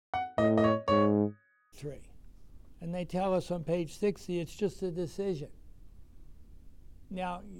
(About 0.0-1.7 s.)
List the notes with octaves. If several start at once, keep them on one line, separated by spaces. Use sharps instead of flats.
F#5
A2 D#5
D#5
C#5
G#2 C#5